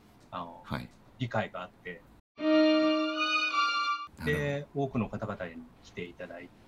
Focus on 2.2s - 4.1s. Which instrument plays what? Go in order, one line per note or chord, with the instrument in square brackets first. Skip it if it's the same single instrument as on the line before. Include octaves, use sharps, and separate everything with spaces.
[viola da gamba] D#4 [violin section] D6 F6
[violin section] D#6 F#6
D6 F6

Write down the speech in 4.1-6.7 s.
で、多くの方々に来ていただい